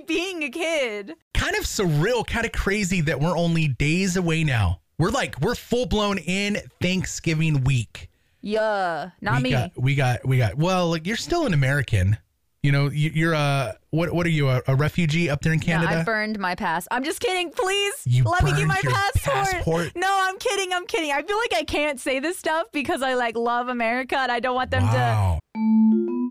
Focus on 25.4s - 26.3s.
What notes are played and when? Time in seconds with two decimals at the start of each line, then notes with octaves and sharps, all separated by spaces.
25.55 A3
25.92 F4
26.08 B3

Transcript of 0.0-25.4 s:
being a kid." kind of surreal, kind of crazy that we're only days away now. We're like we're full blown in Thanksgiving week. Yeah, not we me. got we got we got. Well, like you're still an American. You know, you, you're a what? What are you? A, a refugee up there in No, Canada? I burned my pass. I'm just kidding. Please You let me get my passport. passport? No, I'm kidding. I'm kidding. I feel like I can't say this stuff because I like love America and I don't want them Wow.